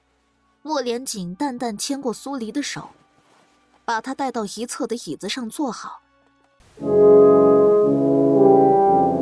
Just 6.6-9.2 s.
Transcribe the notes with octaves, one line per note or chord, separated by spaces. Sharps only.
F#2 C#3 E3 G#3 G#4
C#2 C#3 E3
G3 G4
F2 C#3 E3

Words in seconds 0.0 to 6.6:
莫连锦淡淡牵过苏黎的手，把他带到一侧的椅子上坐好。